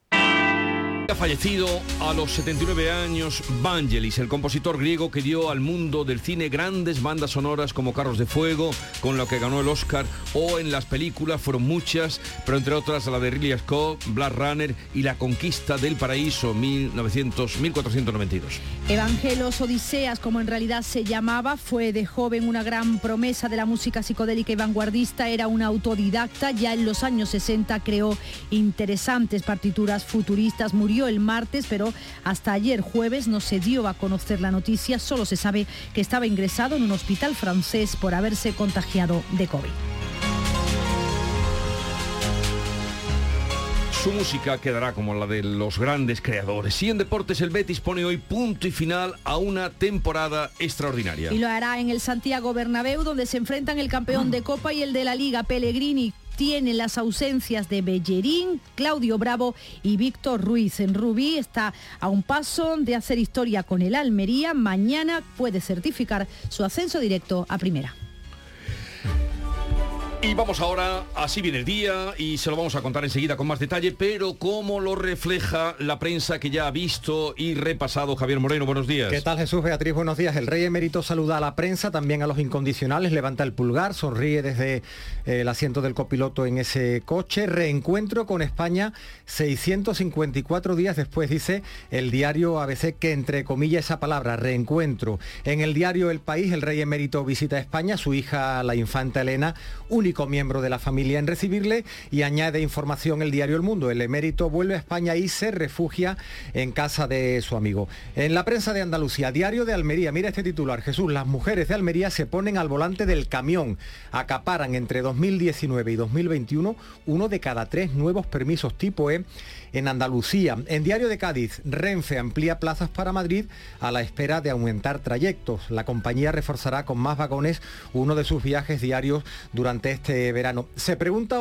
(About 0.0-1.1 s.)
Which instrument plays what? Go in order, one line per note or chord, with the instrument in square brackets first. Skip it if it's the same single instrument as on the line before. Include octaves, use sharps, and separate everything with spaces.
[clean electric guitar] G2 F3 A3 E4 G4